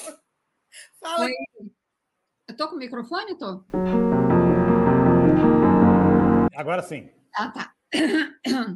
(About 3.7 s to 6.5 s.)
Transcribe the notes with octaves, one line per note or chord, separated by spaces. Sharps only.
F#3
A#3
C3
F2
F#3
A#3
C3
F2
D#3
A#3
F#2
F#1
D#3
A#3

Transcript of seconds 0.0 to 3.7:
Fala. Oi. Eu estou com o microfone, tô?